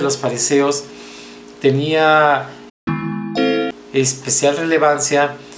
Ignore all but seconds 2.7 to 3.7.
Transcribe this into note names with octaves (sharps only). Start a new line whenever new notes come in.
D#3 G#3 B3 E4
C4 E4 A4 C5 F5